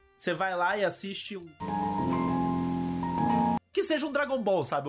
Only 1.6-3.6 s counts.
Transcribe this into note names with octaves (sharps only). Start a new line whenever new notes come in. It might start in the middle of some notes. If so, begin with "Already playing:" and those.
Already playing: G1 F2 D3 A#5 C6
G#5
A#5
F1 F2 C3 F3 A#5
C6
G#5
A#5
F2 D#3 A#3 G#5
A#5
G#5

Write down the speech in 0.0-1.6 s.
você vai lá e assiste um.